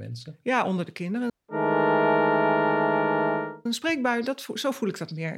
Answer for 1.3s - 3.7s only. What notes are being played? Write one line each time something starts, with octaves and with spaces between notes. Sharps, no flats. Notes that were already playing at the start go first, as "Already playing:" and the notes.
D#3 E3 G#3 A3 D4 A#4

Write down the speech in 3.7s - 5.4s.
Een spreekbuis, dat, zo voel ik dat meer.